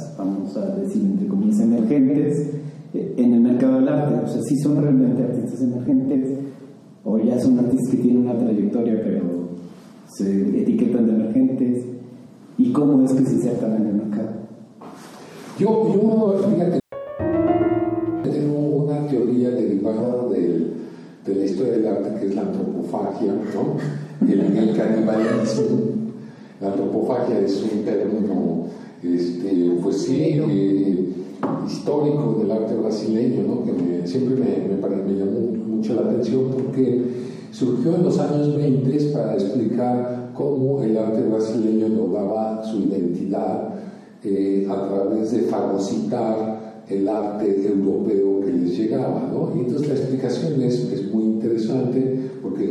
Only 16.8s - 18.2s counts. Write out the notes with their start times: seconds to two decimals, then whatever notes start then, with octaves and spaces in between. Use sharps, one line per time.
16.92 C#5
17.07 D5
17.19 A#1 A2 F3 D#4 D#5
17.33 E4 E5
17.47 F4 F5
17.56 E5
17.61 F4 F5
18.08 E3